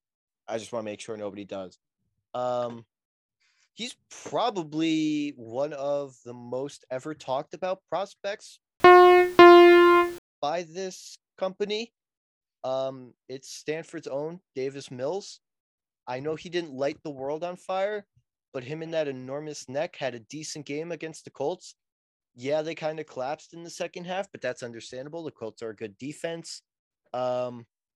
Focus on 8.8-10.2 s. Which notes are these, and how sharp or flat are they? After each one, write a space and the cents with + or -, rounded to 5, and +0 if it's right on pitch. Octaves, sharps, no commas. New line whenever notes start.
F4 +45
F4 -5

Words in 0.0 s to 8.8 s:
I just want to make sure nobody does. Um, he's probably one of the most ever talked about prospects